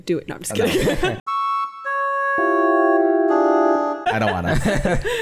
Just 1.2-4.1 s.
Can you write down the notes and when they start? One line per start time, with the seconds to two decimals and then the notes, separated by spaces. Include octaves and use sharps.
1.27 C#6 E6
1.85 C#5
2.38 E4 F4 G4
3.29 D4 G#4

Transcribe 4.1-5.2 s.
I don't want to.